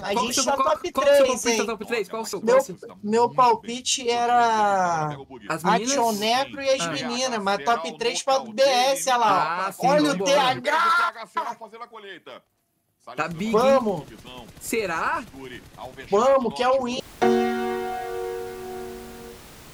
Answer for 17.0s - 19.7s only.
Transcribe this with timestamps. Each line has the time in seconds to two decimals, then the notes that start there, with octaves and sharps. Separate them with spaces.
17.22 A#3 F#4